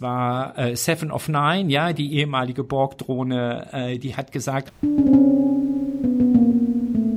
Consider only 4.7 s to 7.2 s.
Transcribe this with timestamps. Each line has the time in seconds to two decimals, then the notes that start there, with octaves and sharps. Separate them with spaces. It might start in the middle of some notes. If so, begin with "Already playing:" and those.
4.83 D4
4.98 C#4
5.06 C4
5.13 C#4
6.04 B3
6.20 B3
6.34 A#3
6.42 B3
6.51 A#3
6.95 A3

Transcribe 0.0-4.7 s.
war äh, Seven of Nine, ja, die ehemalige Borg-Drohne, äh, die hat gesagt,